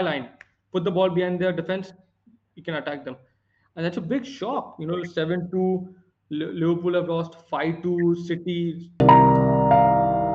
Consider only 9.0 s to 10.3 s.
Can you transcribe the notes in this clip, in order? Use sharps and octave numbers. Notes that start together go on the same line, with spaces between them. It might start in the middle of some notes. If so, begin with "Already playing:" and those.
Already playing: C2 C3 D#3
A#5
F5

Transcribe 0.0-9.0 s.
line. Put the ball behind their defense, you can attack them, and that's a big shock. You know, seven two. Liverpool have lost five two. City